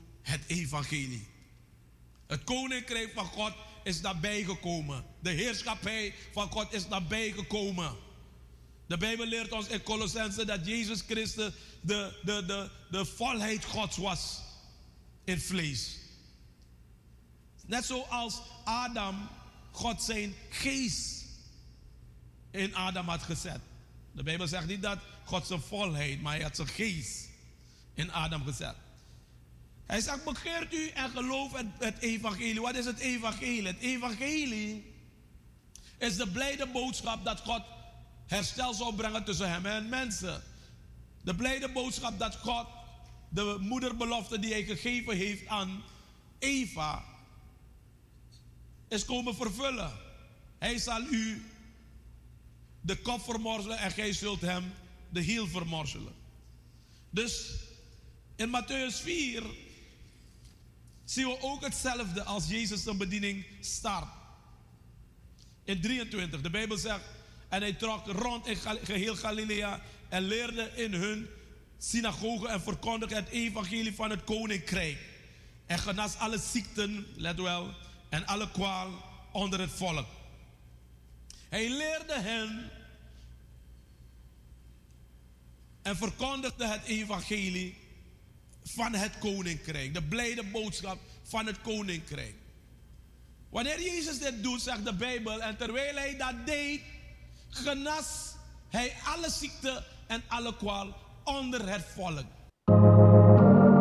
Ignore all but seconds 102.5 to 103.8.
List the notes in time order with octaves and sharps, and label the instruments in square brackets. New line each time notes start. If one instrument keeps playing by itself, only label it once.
[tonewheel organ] G#2 F3 G#3
D3 G3 A#3